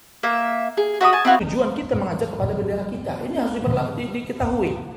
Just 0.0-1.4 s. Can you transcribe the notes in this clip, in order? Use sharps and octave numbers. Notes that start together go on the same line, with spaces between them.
A#3 E5
G#4
F#4 E5 B5 D#6
G#5 A5
C4 E4 F#4 F5